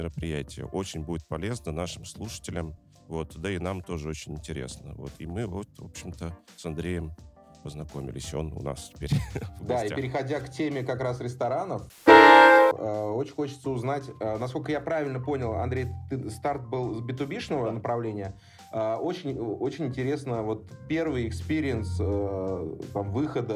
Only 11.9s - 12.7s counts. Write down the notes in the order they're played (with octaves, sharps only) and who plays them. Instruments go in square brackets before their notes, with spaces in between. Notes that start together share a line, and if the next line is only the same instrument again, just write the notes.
[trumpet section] D4 A#4 [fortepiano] E4 A4 [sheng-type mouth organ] C5 [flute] G#5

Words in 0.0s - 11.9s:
мероприятие. Очень будет полезно нашим слушателям. Вот, да и нам тоже очень интересно. Вот, и мы вот, в общем-то, с Андреем познакомились. Он у нас теперь в Да, и переходя к теме как раз ресторанов,